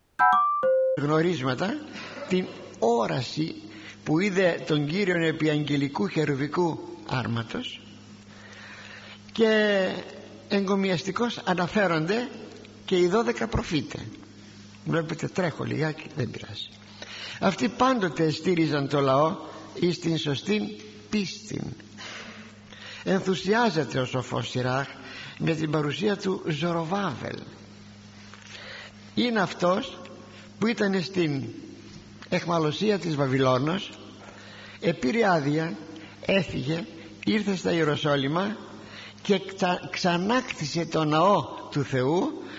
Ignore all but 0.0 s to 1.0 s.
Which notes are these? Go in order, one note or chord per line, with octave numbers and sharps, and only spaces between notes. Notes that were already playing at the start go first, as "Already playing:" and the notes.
F#5 G#5 B5 E6 G6
D6
C5